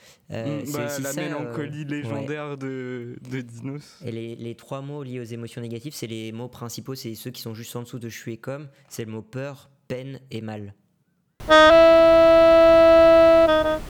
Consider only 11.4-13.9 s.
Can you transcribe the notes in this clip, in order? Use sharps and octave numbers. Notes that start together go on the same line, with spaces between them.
D#4
E4
D#4
D#4